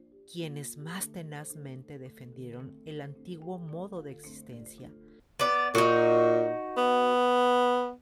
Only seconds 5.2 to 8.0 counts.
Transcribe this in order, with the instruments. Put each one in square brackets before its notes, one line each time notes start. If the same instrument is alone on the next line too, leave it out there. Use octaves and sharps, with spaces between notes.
[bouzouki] B3 D5
[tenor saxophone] A#2 [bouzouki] D#4 F#4
[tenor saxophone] B3